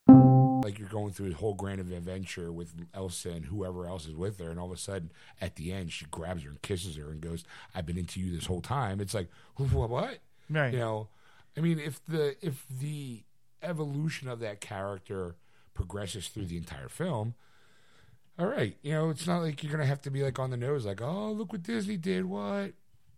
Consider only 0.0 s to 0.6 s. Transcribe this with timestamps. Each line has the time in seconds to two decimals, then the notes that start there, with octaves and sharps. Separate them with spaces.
0.09 C3 C4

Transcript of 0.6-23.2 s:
like you're going through this whole grand adventure with Elsa and whoever else is with her, and all of a sudden at the end she grabs her and kisses her and goes, "I've been into you this whole time." It's like, what? what? Right. You know, I mean, if the if the evolution of that character progresses through the entire film, all right, you know, it's not like you're gonna have to be like on the nose, like, "Oh, look what Disney did." What?